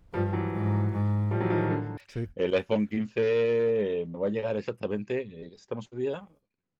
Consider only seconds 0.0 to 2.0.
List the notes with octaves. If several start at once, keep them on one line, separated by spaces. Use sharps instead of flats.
G2 F3 G3
E3 F#3
G#2
G#2
A2 F3 G3
E3 F#3
D#3 F3
D3